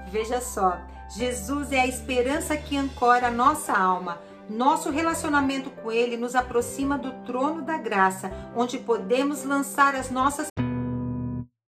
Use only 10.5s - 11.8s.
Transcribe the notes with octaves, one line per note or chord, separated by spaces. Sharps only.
D#1 B2 B3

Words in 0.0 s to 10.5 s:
Veja só, Jesus é a esperança que ancora a nossa alma. Nosso relacionamento com Ele nos aproxima do trono da graça, onde podemos lançar as nossas